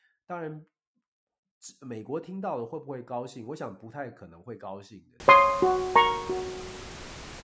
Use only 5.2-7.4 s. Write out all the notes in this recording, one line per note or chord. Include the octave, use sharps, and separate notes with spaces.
C#5 C6 D#6
F#4
A#4 A#5 C#6
F#4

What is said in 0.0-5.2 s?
当然。美国听到了会不会高兴？我想不太可能会高兴的。